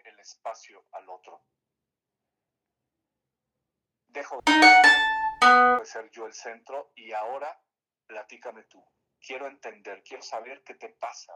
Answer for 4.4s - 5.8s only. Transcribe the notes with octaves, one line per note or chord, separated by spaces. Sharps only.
D#4
F#5
A5
B3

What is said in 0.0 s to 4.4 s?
el espacio al otro. Dejo